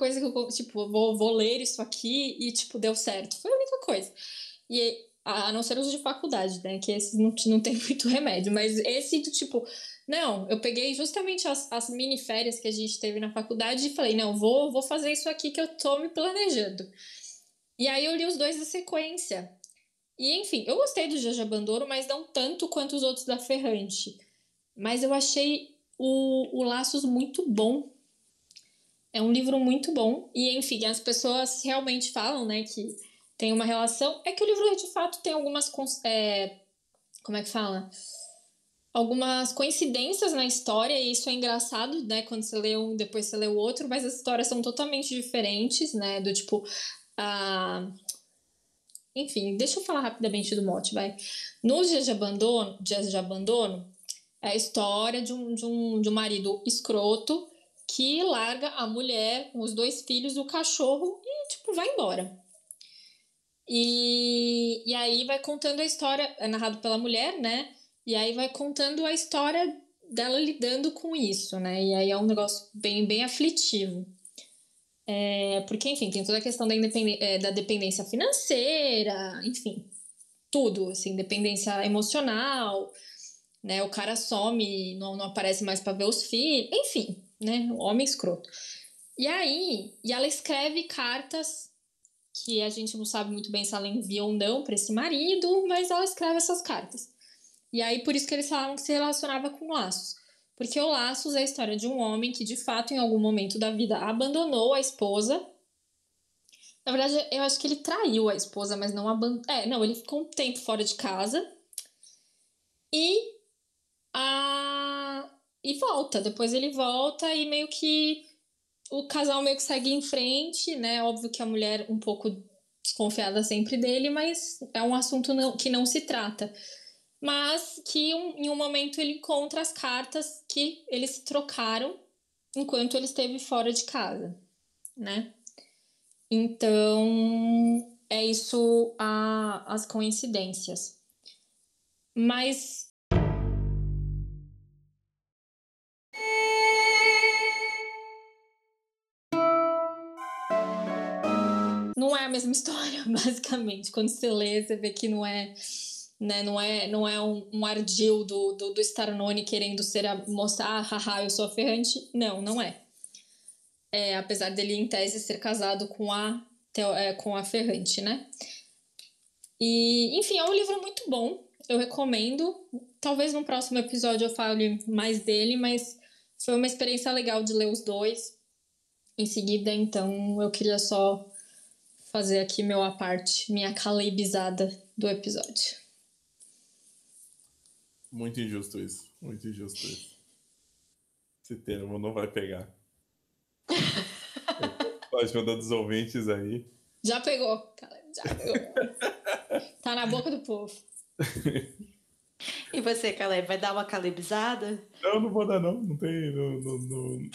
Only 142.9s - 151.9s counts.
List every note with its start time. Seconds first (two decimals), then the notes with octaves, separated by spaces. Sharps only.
143.11 D1 G1
146.19 A4 C#7
149.32 E4
150.17 F#5 G5 C6
150.50 F#3 A3 D4 E5
150.87 F#4 C#5 D#5 E5
151.23 G#2 A#3 G4 G#4 D#5 E6